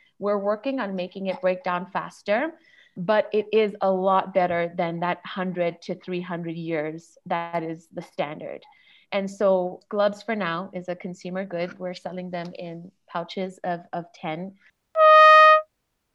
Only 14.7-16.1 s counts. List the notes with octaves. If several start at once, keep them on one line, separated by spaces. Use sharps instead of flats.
D#5